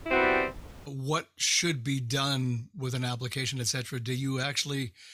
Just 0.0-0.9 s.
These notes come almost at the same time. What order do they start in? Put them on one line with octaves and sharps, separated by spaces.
E4 C4 F#4 B3 G3